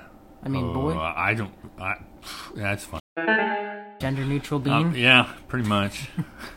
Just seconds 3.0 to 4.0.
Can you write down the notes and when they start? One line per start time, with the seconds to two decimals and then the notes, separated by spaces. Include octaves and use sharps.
3.17 E3
3.27 A3
3.38 G#3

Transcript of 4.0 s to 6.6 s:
gender neutral Uh, being. yeah, pretty much.